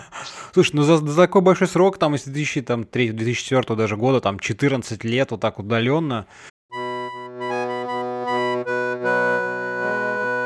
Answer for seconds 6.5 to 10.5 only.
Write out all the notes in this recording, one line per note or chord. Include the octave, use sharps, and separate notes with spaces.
B2 B5
B2
B5
B3 G#5
B5
B2 B5
B2 B5
B2 B4
F#3 B4
B2
G#3
B2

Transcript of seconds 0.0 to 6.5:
Слушай, ну за, за такой большой срок, там, из 2003-2004 даже года, там, 14 лет вот так удаленно,